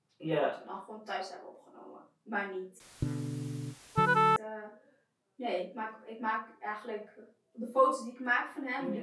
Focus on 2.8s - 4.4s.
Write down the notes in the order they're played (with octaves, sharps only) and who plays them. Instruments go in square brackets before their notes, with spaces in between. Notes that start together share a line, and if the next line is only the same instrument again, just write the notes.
[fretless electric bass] B2 D3
[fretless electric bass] D3 F#3 [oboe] A4
[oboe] B4
A4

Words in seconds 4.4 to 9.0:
eh, nee, ik maak, ik maak eigenlijk. De foto's die ik maak van hem, Ja.